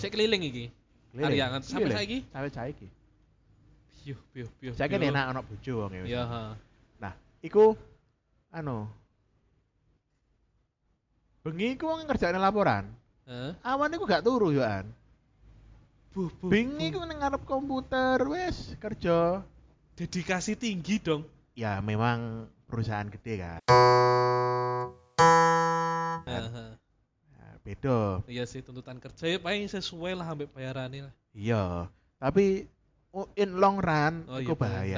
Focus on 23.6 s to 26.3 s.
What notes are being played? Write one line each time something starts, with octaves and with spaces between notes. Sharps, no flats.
B2
E3